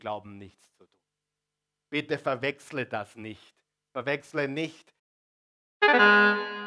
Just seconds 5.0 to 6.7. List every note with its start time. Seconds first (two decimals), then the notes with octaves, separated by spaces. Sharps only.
5.82 G#4
5.88 D4
5.93 B3
5.99 G#3